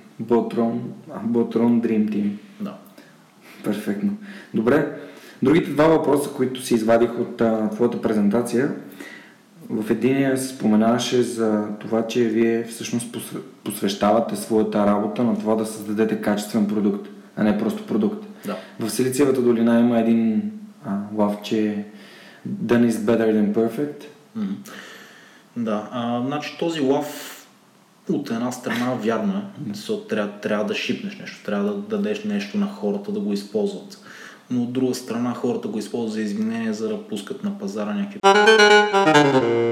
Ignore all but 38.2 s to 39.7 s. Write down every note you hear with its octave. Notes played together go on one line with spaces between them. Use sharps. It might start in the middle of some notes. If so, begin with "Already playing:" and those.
G3
G#3
A3
G#3
G#3
G3
D#3
D3
C#3
C3
A#2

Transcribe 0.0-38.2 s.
Botrон, Botrон Dream Team. Да. Перфектно. Добре. Другите два въпроса, които си извадих от а, твоята презентация, в единия се споменаваше за това, че вие всъщност посвещавате своята работа на това да създадете качествен продукт, а не просто продукт. Да. В Силициевата долина има един а, лав, че done is better than perfect. Mm-hmm. Да, а, значи този лав от една страна вярно е, трябва, трябва да шипнеш нещо, трябва да дадеш нещо на хората да го използват. Но от друга страна хората го използват за извинение, за да пускат на пазара някакви